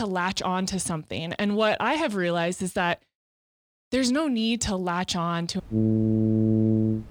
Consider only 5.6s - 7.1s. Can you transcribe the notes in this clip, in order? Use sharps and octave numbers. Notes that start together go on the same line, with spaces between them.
A2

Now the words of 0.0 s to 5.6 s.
to latch on to something. And what I have realized is that there's no need to latch on to